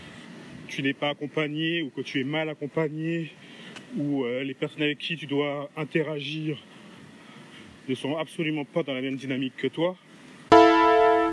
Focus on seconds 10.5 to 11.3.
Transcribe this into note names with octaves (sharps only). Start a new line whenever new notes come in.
E4 A4 F5 B5